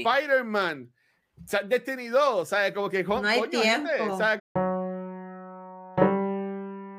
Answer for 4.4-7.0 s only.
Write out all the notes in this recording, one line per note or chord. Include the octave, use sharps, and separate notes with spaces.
F#3
F#3
G3